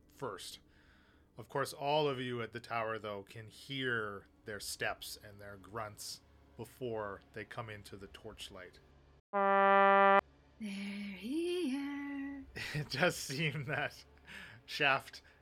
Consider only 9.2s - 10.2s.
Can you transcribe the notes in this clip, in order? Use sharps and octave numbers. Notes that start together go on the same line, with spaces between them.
G3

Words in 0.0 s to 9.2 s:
first. Of course, all of you at the tower, though, can hear their steps and their grunts before they come into the torchlight.